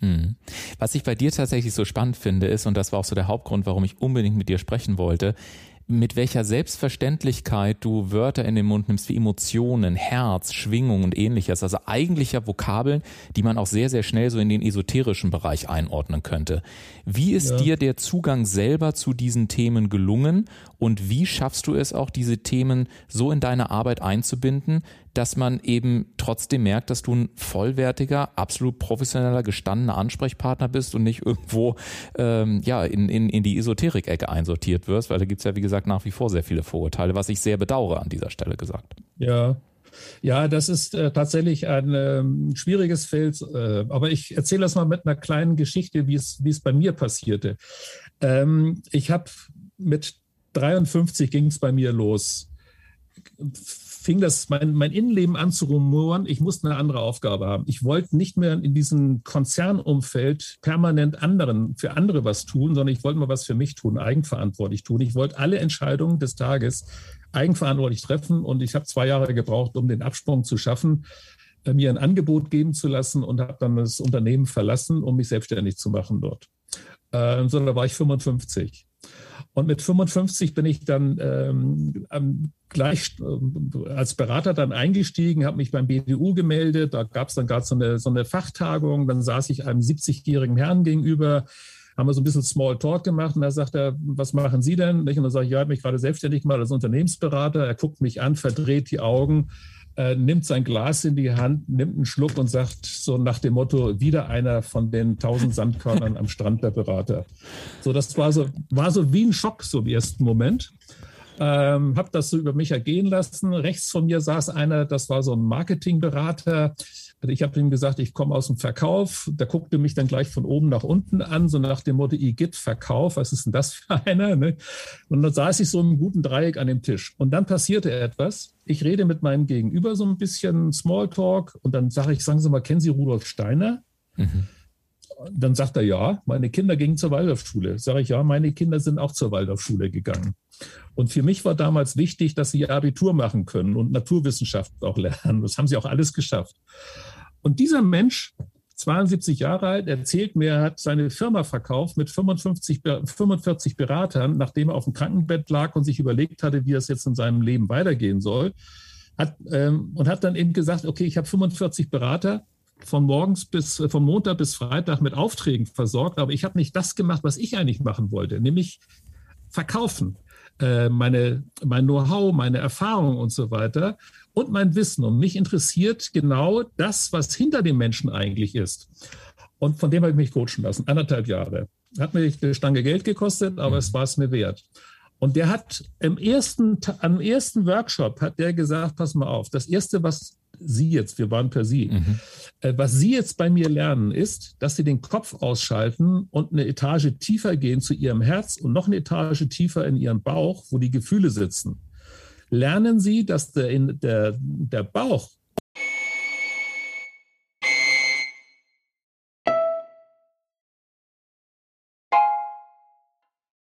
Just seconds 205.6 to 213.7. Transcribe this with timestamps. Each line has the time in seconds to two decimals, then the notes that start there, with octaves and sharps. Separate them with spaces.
205.77 C#7
207.63 C7 C#7
209.47 E5
212.12 F5 G#5 C6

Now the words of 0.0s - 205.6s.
Mhm. Was ich bei dir tatsächlich so spannend finde, ist, und das war auch so der Hauptgrund, warum ich unbedingt mit dir sprechen wollte, mit welcher Selbstverständlichkeit du Wörter in den Mund nimmst wie Emotionen, Herz, Schwingung und ähnliches. Also eigentlich ja Vokabeln, die man auch sehr, sehr schnell so in den esoterischen Bereich einordnen könnte. Wie ist ja. dir der Zugang selber zu diesen Themen gelungen und wie schaffst du es auch, diese Themen so in deine Arbeit einzubinden, dass man eben trotzdem merkt, dass du ein vollwertiger, absolut professioneller, gestandener Ansprechpartner bist und nicht irgendwo ähm, ja in, in, in die Esoterik-Ecke einsortiert wirst, weil da gibt's ja, wie gesagt, nach wie vor sehr viele Vorurteile, was ich sehr bedauere an dieser Stelle gesagt. Ja, ja, das ist äh, tatsächlich ein äh, schwieriges Feld, äh, aber ich erzähle das mal mit einer kleinen Geschichte, wie es, wie es bei mir passierte. Ähm, ich habe mit 53 ging es bei mir los fing das mein, mein Innenleben an zu rumoren. Ich musste eine andere Aufgabe haben. Ich wollte nicht mehr in diesem Konzernumfeld permanent anderen, für andere was tun, sondern ich wollte mal was für mich tun, eigenverantwortlich tun. Ich wollte alle Entscheidungen des Tages eigenverantwortlich treffen und ich habe zwei Jahre gebraucht, um den Absprung zu schaffen äh, mir ein Angebot geben zu lassen und habe dann das Unternehmen verlassen, um mich selbstständig zu machen dort. Äh, so, da war ich 55. Und mit 55 bin ich dann ähm, gleich äh, als Berater dann eingestiegen, habe mich beim BDU gemeldet. Da gab es dann gerade so eine, so eine Fachtagung. Dann saß ich einem 70-jährigen Herrn gegenüber, haben wir so ein bisschen Small Talk gemacht und da sagt er, was machen Sie denn? Und dann sage ich, ja, ich habe mich gerade selbstständig gemacht als Unternehmensberater. Er guckt mich an, verdreht die Augen, äh, nimmt sein Glas in die Hand, nimmt einen Schluck und sagt so nach dem Motto, wieder einer von den tausend Sandkörnern am Strand der Berater. So, das war so, war so wie ein Schock so im ersten Moment. Ähm, habe das so über mich ergehen lassen. Rechts von mir saß einer, das war so ein Marketingberater. Also ich habe ihm gesagt, ich komme aus dem Verkauf. Der guckte mich dann gleich von oben nach unten an, so nach dem Motto, Igitt, Verkauf, was ist denn das für einer? Ne? Und dann saß ich so im guten Dreieck an dem Tisch. Und dann passierte etwas. Ich rede mit meinem Gegenüber so ein bisschen Smalltalk und dann sage ich, sagen Sie mal, kennen Sie Rudolf Steiner? Mhm. Dann sagt er, ja, meine Kinder gingen zur Waldorfschule. Sage ich, ja, meine Kinder sind auch zur Waldorfschule gegangen. Und für mich war damals wichtig, dass sie Abitur machen können und Naturwissenschaft auch lernen. Das haben sie auch alles geschafft. Und dieser Mensch, 72 Jahre alt, erzählt mir, er hat seine Firma verkauft mit 55, 45 Beratern, nachdem er auf dem Krankenbett lag und sich überlegt hatte, wie es jetzt in seinem Leben weitergehen soll. Hat, ähm, und hat dann eben gesagt, okay, ich habe 45 Berater von morgens bis, äh, von Montag bis Freitag mit Aufträgen versorgt, aber ich habe nicht das gemacht, was ich eigentlich machen wollte, nämlich verkaufen. Äh, meine, mein Know-how, meine Erfahrung und so weiter und mein Wissen. Und mich interessiert genau das, was hinter dem Menschen eigentlich ist. Und von dem habe ich mich coachen lassen, anderthalb Jahre. Hat mir eine Stange Geld gekostet, aber mhm. es war es mir wert. Und der hat im ersten, am ersten Workshop hat der gesagt, pass mal auf, das erste, was Sie jetzt, wir waren per Sie, mhm. Äh, was Sie jetzt bei mir lernen, ist, dass Sie den Kopf ausschalten und eine Etage tiefer gehen zu Ihrem Herz und noch eine Etage tiefer in Ihren Bauch, wo die Gefühle sitzen. Lernen Sie, dass der, der, der Bauch